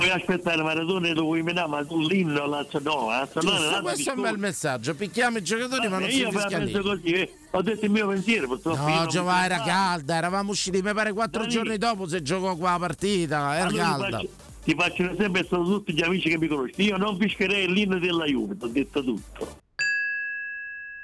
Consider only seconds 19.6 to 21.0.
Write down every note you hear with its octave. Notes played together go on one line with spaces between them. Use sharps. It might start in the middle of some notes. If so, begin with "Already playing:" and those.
G#6 E7